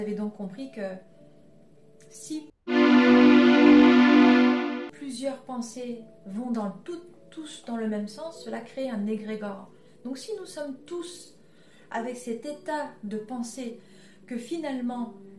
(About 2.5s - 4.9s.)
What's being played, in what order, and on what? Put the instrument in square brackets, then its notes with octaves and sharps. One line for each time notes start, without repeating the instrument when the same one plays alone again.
[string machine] B3 D4 F4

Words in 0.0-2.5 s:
avez donc compris que si